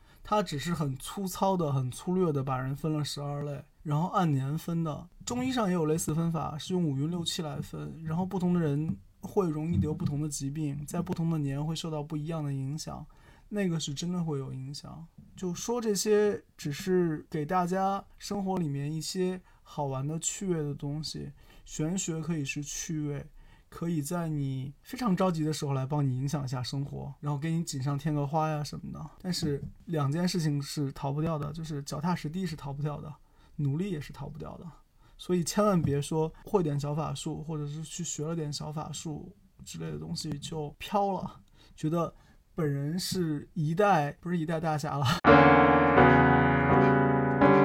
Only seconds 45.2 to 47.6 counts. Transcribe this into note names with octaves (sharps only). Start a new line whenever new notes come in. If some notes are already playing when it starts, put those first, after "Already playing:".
E2 D3 A#3 C#4
E2 C#3 F#3 B3
C#3 G3 B3 F#4
D3 G3 C#4